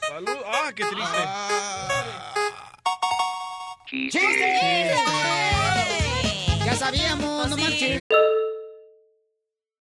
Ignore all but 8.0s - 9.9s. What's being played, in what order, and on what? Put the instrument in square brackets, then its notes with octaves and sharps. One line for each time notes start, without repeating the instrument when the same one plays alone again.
[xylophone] A4 D#5 E6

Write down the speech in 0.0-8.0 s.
Salud. Ah, qué triste. ¡Chiste! Ya sabíamos, no Pues sí, marches.